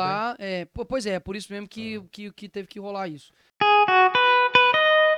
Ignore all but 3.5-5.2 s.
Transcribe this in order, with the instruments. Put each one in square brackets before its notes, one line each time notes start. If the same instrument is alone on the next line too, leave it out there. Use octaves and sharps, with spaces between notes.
[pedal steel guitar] G#4
F#4
B4
B4
D#5